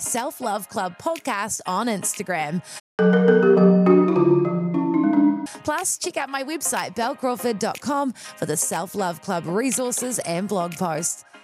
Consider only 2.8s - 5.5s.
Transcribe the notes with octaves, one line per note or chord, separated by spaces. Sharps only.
F#3 A4
A#4
B3 A4
G4
F#3 G4
D4 F#4
E4
D3 F4
F3
C#4 E4
D#4
G#3
D4